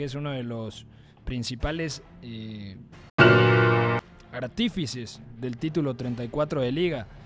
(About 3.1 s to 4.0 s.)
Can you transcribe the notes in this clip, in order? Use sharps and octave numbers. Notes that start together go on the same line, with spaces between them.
G1 A#2 F#3 F6 F#6 E7